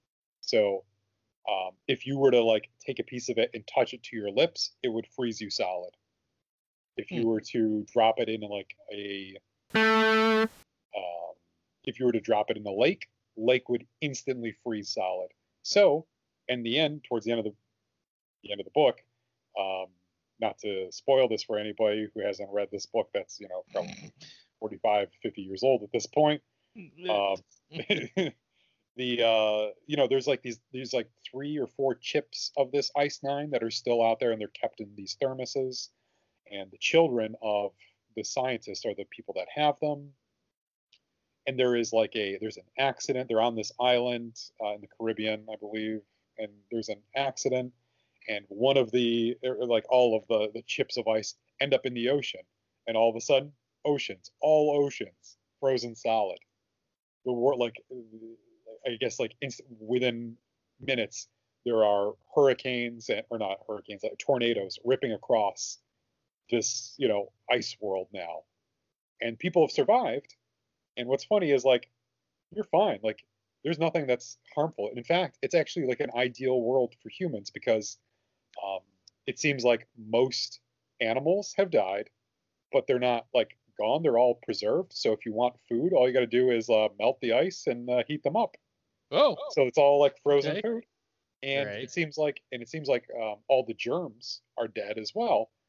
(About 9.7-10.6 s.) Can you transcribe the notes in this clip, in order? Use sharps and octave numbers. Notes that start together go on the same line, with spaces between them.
A3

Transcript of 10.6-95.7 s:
um, if you were to drop it in the lake, lake would instantly freeze solid. So, in the end, towards the end of the, the end of the book, um, not to spoil this for anybody who hasn't read this book, that's you know probably 45, 50 years old at this point. Um, the uh, you know there's like these these like three or four chips of this ice nine that are still out there and they're kept in these thermoses. And the children of the scientists are the people that have them. And there is like a there's an accident. They're on this island uh, in the Caribbean, I believe, and there's an accident, and one of the er, like all of the the chips of ice end up in the ocean, and all of a sudden, oceans, all oceans, frozen solid. The war like I guess like inst- within minutes there are hurricanes and, or not hurricanes, like tornadoes ripping across this you know ice world now, and people have survived and what's funny is like you're fine. Like there's nothing that's harmful. In fact, it's actually like an ideal world for humans because um, it seems like most animals have died, but they're not like gone. They're all preserved. So if you want food, all you got to do is uh, melt the ice and uh, heat them up. Oh, so it's all like frozen okay. food. And right. it seems like, and it seems like um, all the germs are dead as well